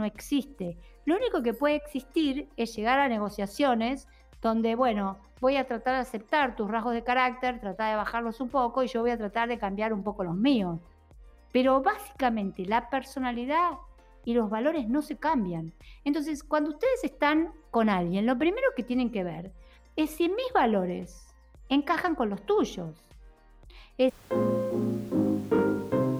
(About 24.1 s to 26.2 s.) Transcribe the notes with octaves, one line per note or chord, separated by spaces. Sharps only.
A#2 G#3 C4 C5
A#2 G#3 C4
G#2 D#3 G3 C4
G#2 D#3 G3 C4 A#4
C3 D#3 G3 C4 C5